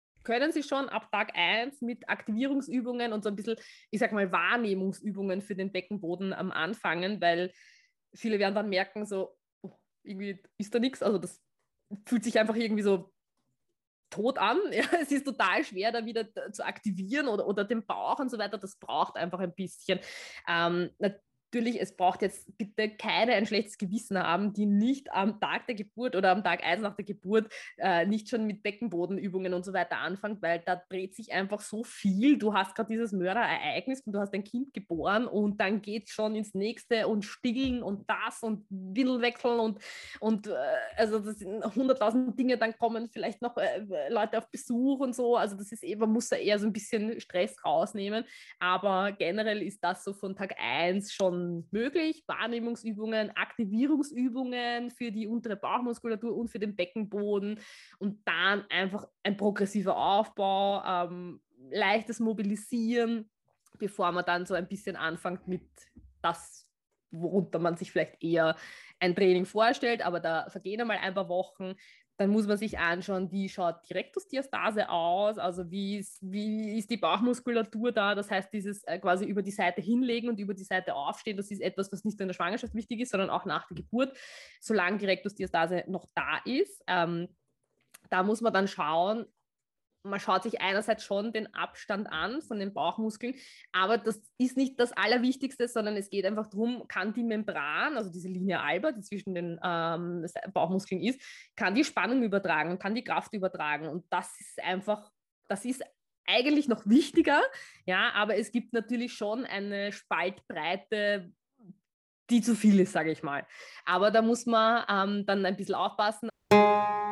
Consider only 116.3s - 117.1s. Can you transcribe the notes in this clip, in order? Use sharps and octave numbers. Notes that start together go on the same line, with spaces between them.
G#3